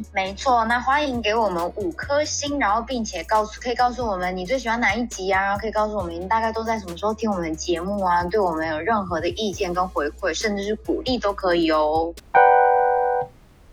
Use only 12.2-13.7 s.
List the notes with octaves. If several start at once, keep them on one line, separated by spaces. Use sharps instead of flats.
B4 D5 F#5 G5 A#5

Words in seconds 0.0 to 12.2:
没错。那欢迎给我们五颗星，然后并且告诉可以告诉我们你最喜欢哪一集啊，然后可以告诉我们你大概都在什么时候听我们的节目啊，对我们有任何的意见跟回馈，甚至是鼓励都可以哦。